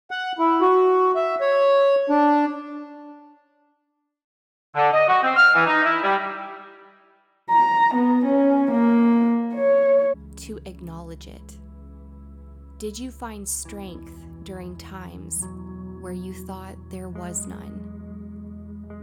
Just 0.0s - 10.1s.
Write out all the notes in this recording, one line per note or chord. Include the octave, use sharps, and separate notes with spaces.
F#5
E4
F#4
E5
C#5
D4
D3
D#5
F#4
C4
F6
E3
D#4
E4
G3
A#5
B3
C#4
A#3
C#5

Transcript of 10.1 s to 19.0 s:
to acknowledge it. Did you find strength during times where you thought there was none?